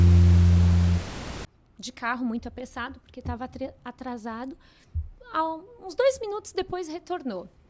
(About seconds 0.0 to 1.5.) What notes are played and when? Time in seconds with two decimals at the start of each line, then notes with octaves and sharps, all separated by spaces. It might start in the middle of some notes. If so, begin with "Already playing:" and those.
Already playing: F2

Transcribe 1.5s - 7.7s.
de carro muito apressado, porque estava atra- atrasado. Há uns dois minutos depois retornou.